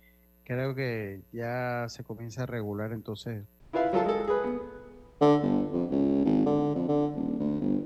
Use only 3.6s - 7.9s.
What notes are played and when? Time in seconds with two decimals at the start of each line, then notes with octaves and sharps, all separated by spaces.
3.73 E4 F4 B4 E5 F5
3.93 F#3 F4 A4 A5
4.04 G#3 A4
4.27 G#4 B4
4.44 B3
5.21 D3
5.43 G1
5.73 F2
5.91 C#2
6.25 G#1
6.46 D3
6.75 F2
6.88 D3
7.15 D#1
7.39 D2
7.61 G1